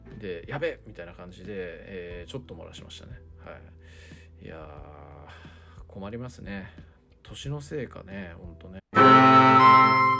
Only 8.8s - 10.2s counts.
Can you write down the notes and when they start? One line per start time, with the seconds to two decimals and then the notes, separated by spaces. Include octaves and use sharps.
8.95 A2 C3 E6
9.59 C6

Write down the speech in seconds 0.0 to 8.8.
でやべえみたいな感じで、えーちょっと漏らしましたね。はい。いや困りますね。年のせいかねほんとね。